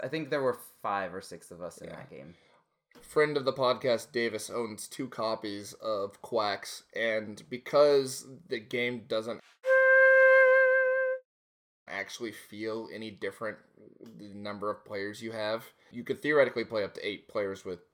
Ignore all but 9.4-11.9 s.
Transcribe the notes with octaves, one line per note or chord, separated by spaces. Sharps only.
C5